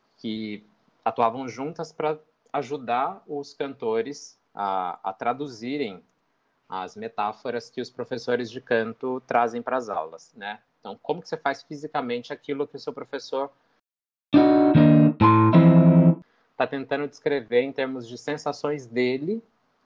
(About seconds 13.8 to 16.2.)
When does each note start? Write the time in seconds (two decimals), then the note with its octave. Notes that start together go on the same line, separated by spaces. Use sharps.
14.34 D4 D#4 F#4
14.75 D#3 A#3 D4 D#4
15.21 A2 A5 C6
15.53 E3 F3 C4 D#4 E4